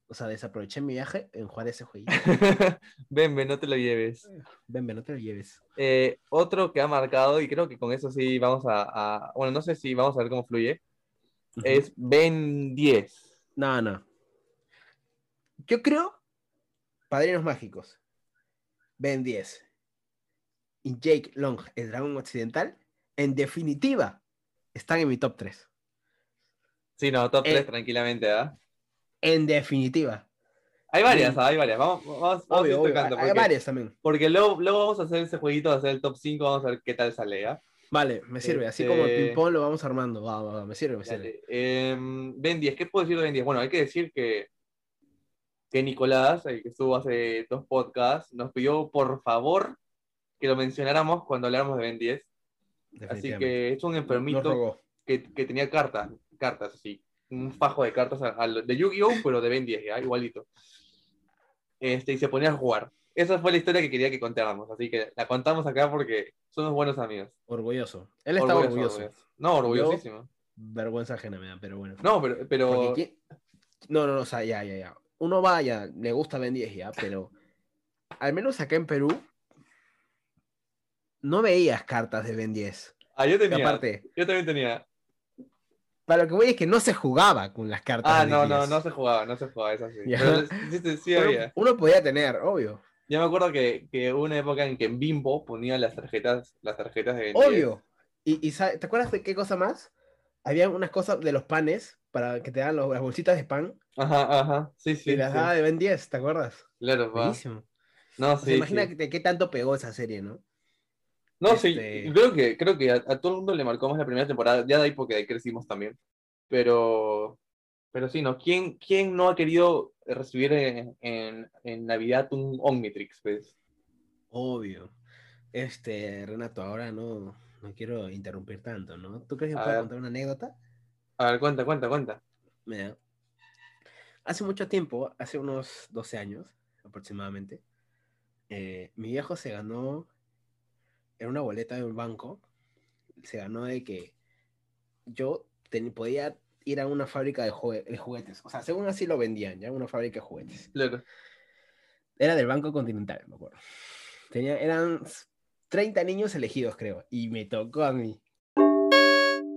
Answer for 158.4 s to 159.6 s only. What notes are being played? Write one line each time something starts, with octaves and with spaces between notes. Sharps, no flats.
D4 G4 E5
C#5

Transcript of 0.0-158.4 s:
O sea, desaproveché mi viaje en jugar ese jueguito. ven, ven, no te lo lleves. Ven, ven, no te lo lleves. Eh, otro que ha marcado, y creo que con eso sí vamos a, bueno, no sé si vamos a ver cómo fluye, es Ben 10. No, no. Yo creo, Padrinos Mágicos, Ben 10 y Jake Long, el dragón occidental, en definitiva, están en mi top 3. Sí, no, top 3 eh, tranquilamente, ¿ah? En definitiva. Hay varias, hay varias. Vamos, vamos, a ir tocando. hay varias también. Porque luego, luego vamos a hacer ese jueguito, a hacer el top 5, vamos a ver qué tal sale, ¿ah? Vale, me sirve. Así como el este, ping-pong lo vamos armando. Va, va, me sirve, me sirve. Em, ben 10, ¿qué puedo decir de Ben 10? Bueno, hay que decir que, que Nicolás, el que estuvo hace dos podcasts, nos pidió por favor que lo mencionáramos cuando habláramos de Ben 10. Así que es un enfermito que, que, tenía cartas, cartas así, un fajo de cartas de Yu-Gi-Oh, pero de Ben 10, ¿ya? igualito. Este, y se ponía a jugar. Esa fue la historia que quería que contáramos, así que la contamos acá porque somos buenos amigos. Orgulloso. Él está orgulloso. No, orgullosísimo. vergüenza ajena me da, pero bueno. No, pero... pero... No, no, no, o sea, ya, ya, ya. Uno vaya, le gusta Ben 10 ya, pero al menos acá en Perú no veías cartas de Ben 10. Ah, yo tenía. Aparte, yo también tenía. Para lo que voy es que no se jugaba con las cartas. Ah, no, no, no se jugaba, no se jugaba, es así. sí, sí, había. Uno podía tener, obvio. Yo me acuerdo que, que hubo una época en que en Bimbo ponían las tarjetas, las tarjetas de Ben Obvio. ¿Y, y te acuerdas de qué cosa más? Había unas cosas de los panes para que te dan las bolsitas de pan. Ajá, ajá. Sí, sí. Y las daba de Ben 10, ¿te acuerdas? Claro, va. Buenísimo. No, sí. imagínate qué tanto pegó esa serie, ¿no? No, sí, este, creo que, creo que a, todo el mundo le marcó más la primera temporada, ya de ahí porque de ahí crecimos también. Pero, pero sí, ¿no? ¿Quién, quién no ha querido recibir en, en, Navidad un Omnitrix, pues? Obvio. Este, Renato, ahora no, no quiero interrumpir tanto, ¿no? ¿Tú crees que puedo contar una anécdota? A ver, cuenta, cuenta, cuenta. Mira, hace mucho tiempo, hace unos 12 años aproximadamente, eh, mi viejo se ganó era una boleta de un banco, se ganó de que yo podía ir a una fábrica de, juguetes. O sea, según así lo vendían, ya una fábrica de juguetes. Claro. Era del Banco Continental, me acuerdo. Tenía, eran 30 niños elegidos, creo, y me tocó a mí.